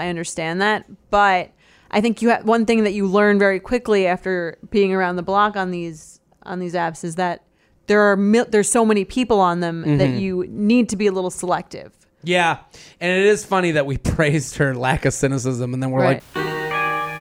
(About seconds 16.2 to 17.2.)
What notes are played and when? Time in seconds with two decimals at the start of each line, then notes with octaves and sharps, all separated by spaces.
16.36 D#3 F#4 G4
16.47 A#5
16.71 D5 G#5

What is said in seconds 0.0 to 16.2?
I understand that, but I think you have one thing that you learn very quickly after being around the block on these on these apps is that there are mil- there's so many people on them that mm-hmm. you need to be a little selective. Yeah, and it is funny that we praised her lack of cynicism, and then we're like,